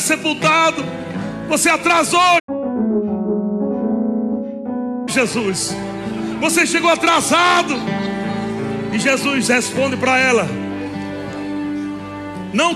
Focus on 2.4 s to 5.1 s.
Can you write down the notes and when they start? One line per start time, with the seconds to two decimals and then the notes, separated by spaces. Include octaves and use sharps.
2.48 C#4
2.62 B3
2.76 A3
2.90 G#3
3.07 F#3
3.25 G#3
3.60 C#4
3.70 B3
3.80 A3
3.90 B3
4.30 C#4
4.65 B3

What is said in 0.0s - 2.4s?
sepultado. Você atrasou,